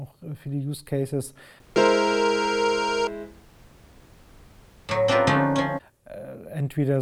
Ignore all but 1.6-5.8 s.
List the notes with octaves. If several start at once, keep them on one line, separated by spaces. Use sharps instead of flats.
G#3 E4 A#4 C5
A2 F#3
C4 D4 F4 G4 A#4 B4
D3 F3 A3 C#4 D#4 F#4
F3 C#4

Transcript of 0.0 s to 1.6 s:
auch viele Use Cases